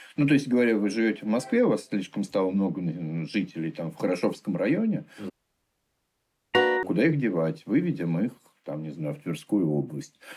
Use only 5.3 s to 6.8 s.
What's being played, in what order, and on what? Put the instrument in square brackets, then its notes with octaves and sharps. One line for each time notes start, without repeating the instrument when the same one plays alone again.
[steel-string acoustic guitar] A#3 D4 B4 [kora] F#4 [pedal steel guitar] A#5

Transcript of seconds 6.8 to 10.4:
куда их девать? Выведем их там, не знаю, в Тверскую область.